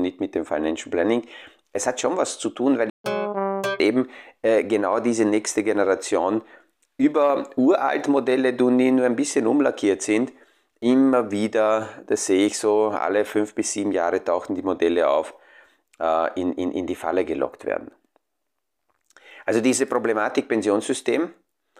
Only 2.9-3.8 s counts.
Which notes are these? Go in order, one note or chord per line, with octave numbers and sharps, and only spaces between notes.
F#3 G#3
G3
G3